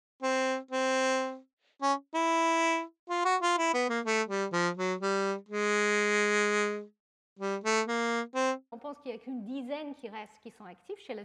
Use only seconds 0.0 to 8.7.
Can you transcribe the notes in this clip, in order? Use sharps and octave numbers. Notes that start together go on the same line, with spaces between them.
C4
C4
C#4
E4
F4
F#4
F4
E4
B3
A#3
A3
G3
F3
F#3
G3
G#3
G3
A3
A#3
C4